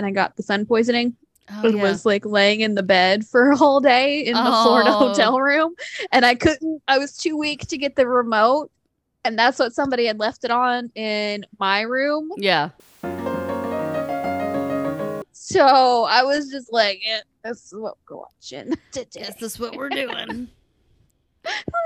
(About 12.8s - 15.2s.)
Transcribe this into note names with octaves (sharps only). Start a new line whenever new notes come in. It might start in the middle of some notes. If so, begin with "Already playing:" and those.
F#2 F4
A#3
C5
F#2
A#3 C#5
A#3
D#5
D#3
C#4 D#5
C#4 F5
F#2 F5
G#3 D#5
C#3 C#5
C#3 D#5
D#3 C#5
G#3 C#5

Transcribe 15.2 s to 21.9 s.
So I was just like, eh, this is what we're watching today. Yes, that's what we're doing. I